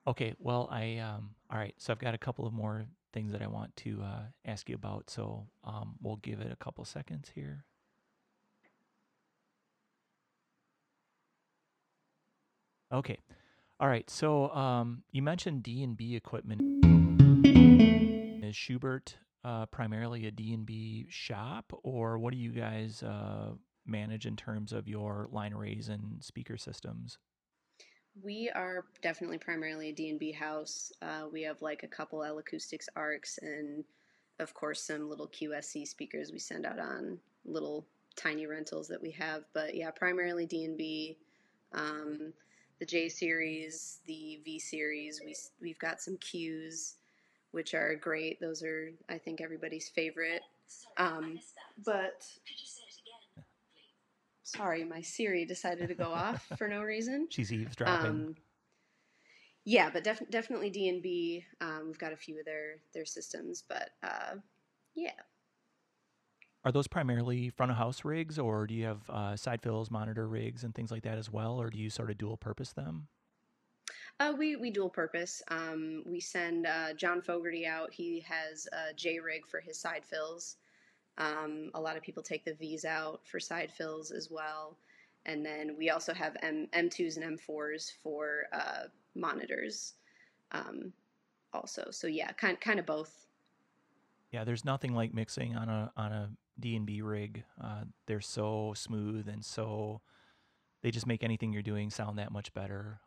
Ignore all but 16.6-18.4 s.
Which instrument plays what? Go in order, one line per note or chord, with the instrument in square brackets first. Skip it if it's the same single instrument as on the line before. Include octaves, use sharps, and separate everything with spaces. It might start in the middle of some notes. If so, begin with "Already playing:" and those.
Already playing: [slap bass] C#4
E2
C#3
C#4
E2 B3
A3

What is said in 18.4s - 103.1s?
Is Schubert uh, primarily a D and B shop, or what do you guys uh, manage in terms of your line arrays and speaker systems? We are definitely primarily a D&B house. Uh, we have like a couple L Acoustics ARCs and of course some little QSC speakers we send out on little tiny rentals that we have. But yeah, primarily D&B. Um, the J series, the V series, we we've got some Qs, which are great. Those are I think everybody's favorite. Um, but Sorry, my Siri decided to go off for no reason. She's eavesdropping. Um, yeah, but def- definitely D and B. Um, we've got a few of their their systems, but uh, yeah. Are those primarily front of house rigs, or do you have uh, side fills, monitor rigs, and things like that as well, or do you sort of dual purpose them? Uh, we we dual purpose. Um, we send uh, John Fogerty out. He has a J rig for his side fills. Um, a lot of people take the V's out for side fills as well, and then we also have M M2s and M4s for uh, monitors. Um, also, so yeah, kind kind of both. Yeah, there's nothing like mixing on a on a D and B rig. Uh, they're so smooth and so they just make anything you're doing sound that much better.